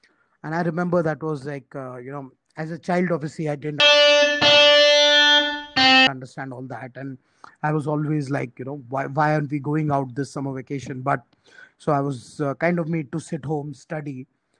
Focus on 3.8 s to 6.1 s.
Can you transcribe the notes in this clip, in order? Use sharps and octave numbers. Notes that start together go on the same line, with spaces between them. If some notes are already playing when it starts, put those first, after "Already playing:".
Already playing: D4
D4
C4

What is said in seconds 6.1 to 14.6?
understand all that. And i was always like you know why, why aren't we going out this summer vacation? But so i was uh, kind of made to sit home study.